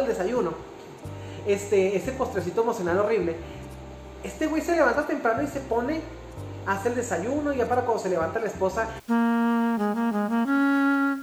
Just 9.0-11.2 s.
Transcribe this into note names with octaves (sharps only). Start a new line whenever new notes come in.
A#3
G#3
A#3
G#3
A#3
C#4